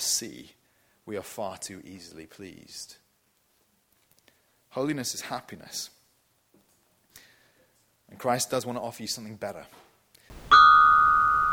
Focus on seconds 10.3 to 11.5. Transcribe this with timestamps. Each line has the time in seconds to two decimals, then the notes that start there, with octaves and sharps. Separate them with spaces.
10.52 D6 D#6 F6 F#6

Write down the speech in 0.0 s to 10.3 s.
sea. We are far too easily pleased. Holiness is happiness. And Christ does want to offer you something better,